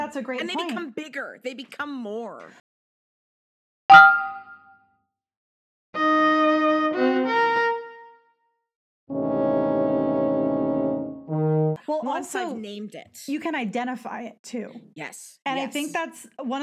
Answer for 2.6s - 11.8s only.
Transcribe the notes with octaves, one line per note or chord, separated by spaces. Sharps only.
G5 D#6 F6
D#4 D#5
C4 F#4
A#4
D#2 A2 C3 E3 C#4 D#4
D#3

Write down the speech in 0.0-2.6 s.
that's a great and they point. become bigger. They become more.